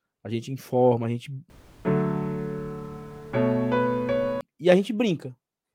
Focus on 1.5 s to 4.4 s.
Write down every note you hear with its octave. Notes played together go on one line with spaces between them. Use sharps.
D3 F#3 A3
B2 A3 C#5
B4
C#5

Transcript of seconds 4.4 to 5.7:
e a gente brinca,